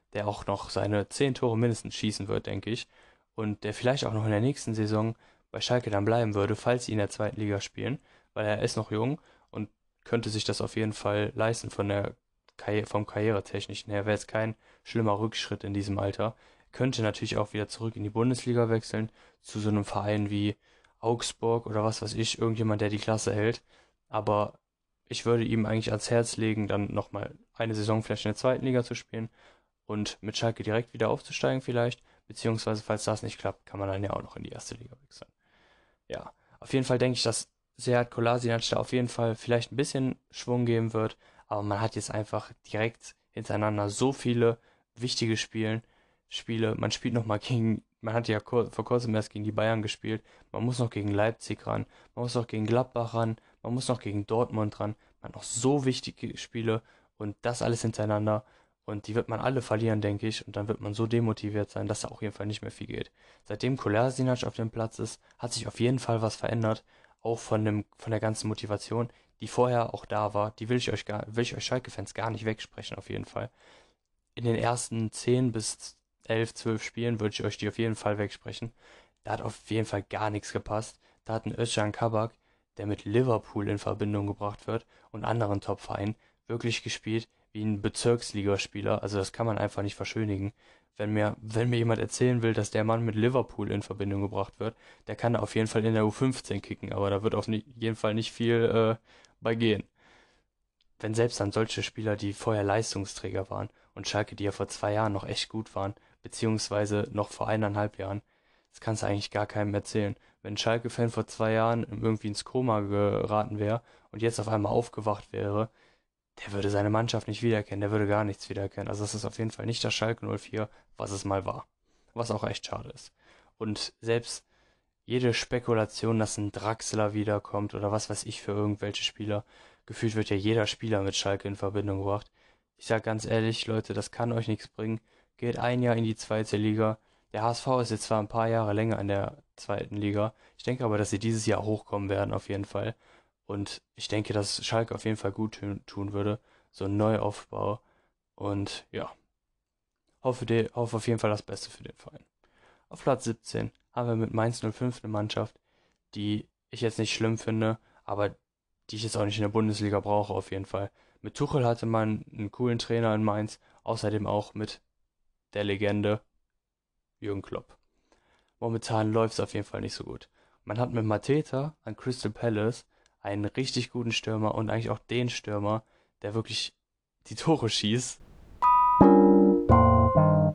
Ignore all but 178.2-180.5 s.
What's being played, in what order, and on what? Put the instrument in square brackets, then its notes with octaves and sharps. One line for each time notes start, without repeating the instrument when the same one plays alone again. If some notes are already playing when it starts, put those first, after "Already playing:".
[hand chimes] B5 D#6
[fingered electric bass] G3 C#4 [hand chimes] D4 F4 A#4
[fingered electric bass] E2 A2 A#3 [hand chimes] C5 C6
[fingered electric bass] G2 D#3